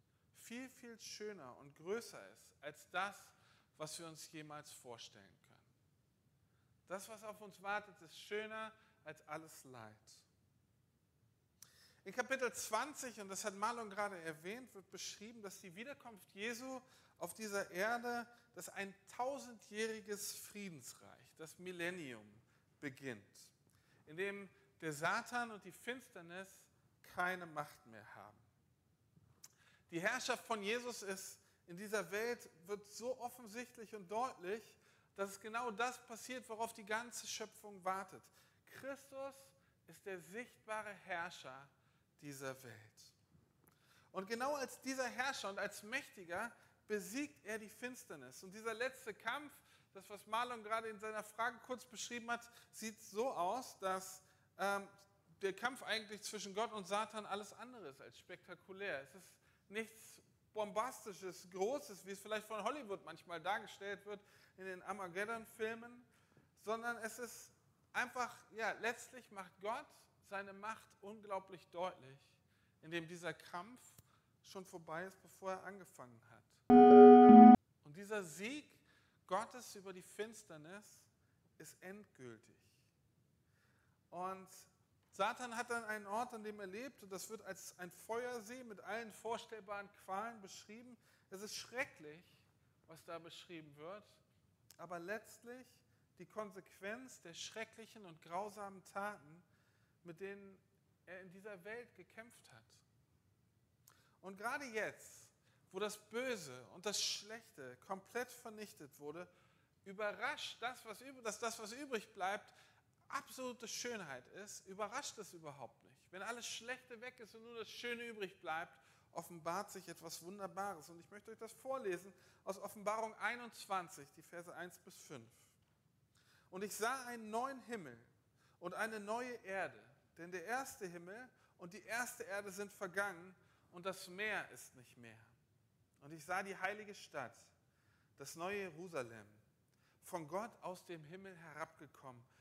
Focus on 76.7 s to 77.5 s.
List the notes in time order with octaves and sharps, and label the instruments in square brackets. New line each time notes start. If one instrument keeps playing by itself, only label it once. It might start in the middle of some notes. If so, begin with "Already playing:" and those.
Already playing: [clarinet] B3 [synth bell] G#4
[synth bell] G#4
A3